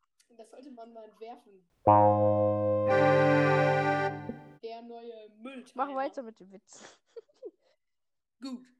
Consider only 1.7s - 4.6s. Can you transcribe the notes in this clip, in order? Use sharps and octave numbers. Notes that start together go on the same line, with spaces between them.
G#2 D#4 C5
D3 D4 G4 G5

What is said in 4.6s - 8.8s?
Der neue Mülltimer. mach weiter mit dem Witz. Gut,